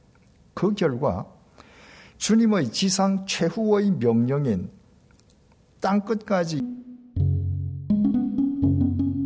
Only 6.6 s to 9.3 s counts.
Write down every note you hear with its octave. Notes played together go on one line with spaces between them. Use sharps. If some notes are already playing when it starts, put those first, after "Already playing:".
Already playing: B3
F#2 C#3
G#3
C#4
B3
C#4
F#2 C#3 C#4
B3
C#4